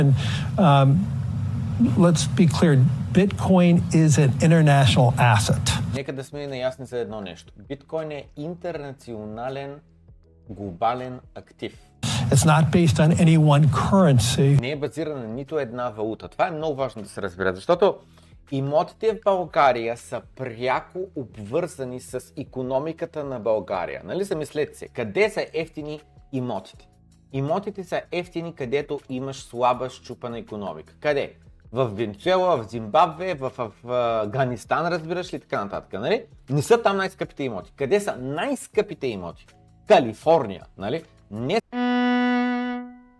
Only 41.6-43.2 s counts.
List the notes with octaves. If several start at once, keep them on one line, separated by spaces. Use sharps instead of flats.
B3